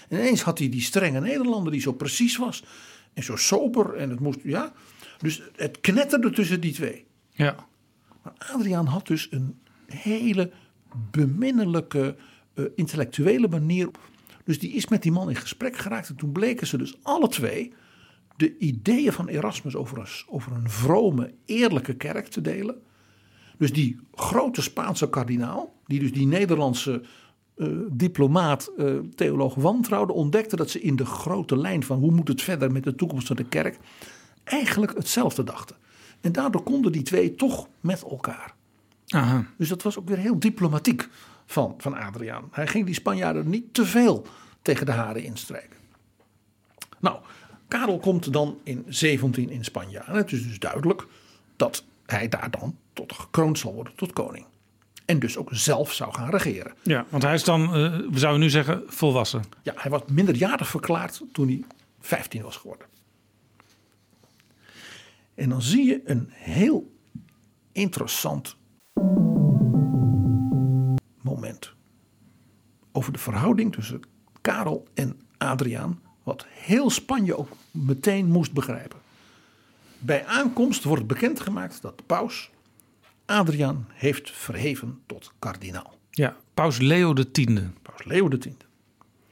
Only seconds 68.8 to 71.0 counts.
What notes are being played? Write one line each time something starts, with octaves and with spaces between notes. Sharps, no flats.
F#3 G3
E3 A3
D3 G3
B2
A3
B2
D3 C4
B2
A2
G2
A2
C3